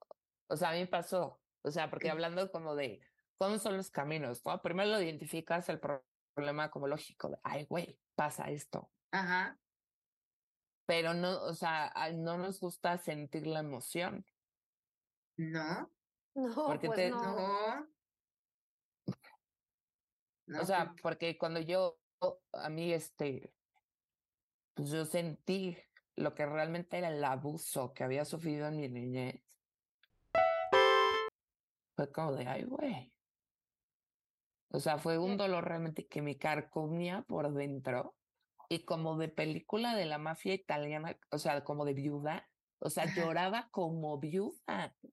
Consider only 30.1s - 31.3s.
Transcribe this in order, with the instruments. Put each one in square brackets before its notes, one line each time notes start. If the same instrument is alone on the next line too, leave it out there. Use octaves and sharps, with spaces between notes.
[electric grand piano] E5 F#5
[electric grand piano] G4 C5 B5 [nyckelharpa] A4 C6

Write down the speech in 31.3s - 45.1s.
fue como de, ay, güey. O sea, fue un dolor realmente que me carcomía por dentro y como de película de la mafia italiana, o sea, como de viuda, o sea, lloraba como viuda.